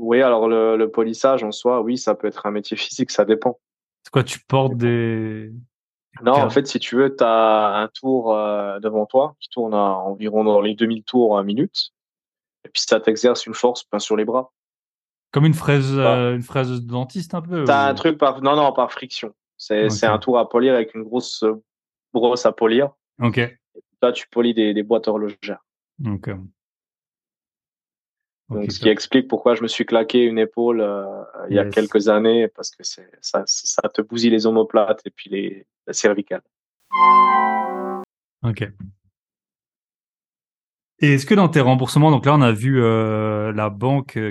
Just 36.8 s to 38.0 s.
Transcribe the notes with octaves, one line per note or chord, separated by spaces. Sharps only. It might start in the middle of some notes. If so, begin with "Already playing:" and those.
G3 B3 F#4 A5 C6
A3 C4 F#4 G5 B5
G3 C4 F#4